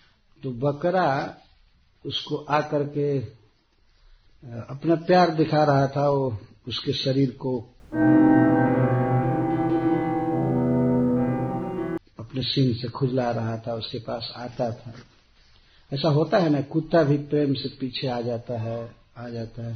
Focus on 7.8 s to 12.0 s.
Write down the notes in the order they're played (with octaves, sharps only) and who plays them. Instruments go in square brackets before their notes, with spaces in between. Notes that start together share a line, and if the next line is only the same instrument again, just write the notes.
[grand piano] B2 [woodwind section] E3 A3 C4 D#4
[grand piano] C3
B2
C3
B2
C3
B2
C3
B2
C3
B2
C3
B2
C3
E3
D#3
E3
E3
D#3
E3
[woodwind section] E2 C3 F#3 B3
[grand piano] B2
C3
D#3
E3
F#3
F#3
E3